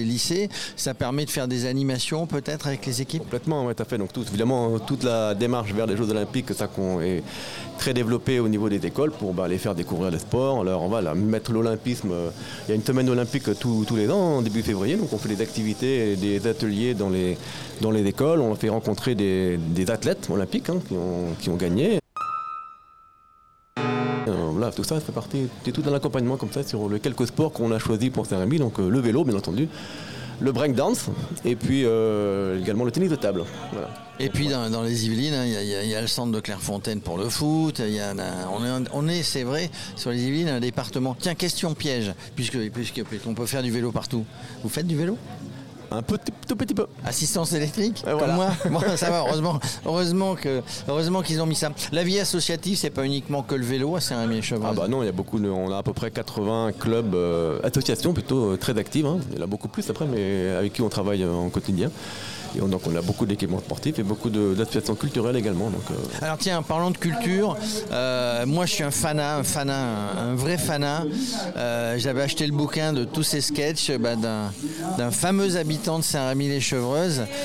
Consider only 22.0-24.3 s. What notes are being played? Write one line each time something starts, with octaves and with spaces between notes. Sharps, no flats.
D#6 E6
B2 D3 G#4